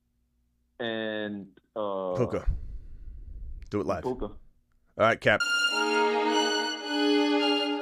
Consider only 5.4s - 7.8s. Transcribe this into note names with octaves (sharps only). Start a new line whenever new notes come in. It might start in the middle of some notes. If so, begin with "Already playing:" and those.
Already playing: F6
A#3 D#4 G#4
F#6
D4 G#4 F#6
F6